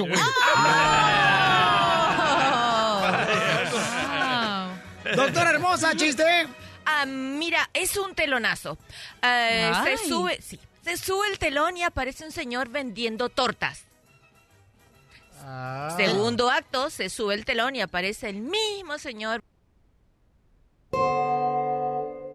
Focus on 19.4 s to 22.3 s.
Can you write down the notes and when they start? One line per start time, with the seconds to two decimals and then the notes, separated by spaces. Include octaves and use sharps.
20.93 D3 B3 C5